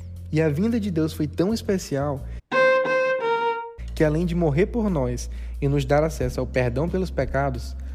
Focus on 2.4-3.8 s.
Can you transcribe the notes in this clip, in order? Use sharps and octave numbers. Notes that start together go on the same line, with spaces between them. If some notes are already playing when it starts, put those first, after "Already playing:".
C5
C5
A#4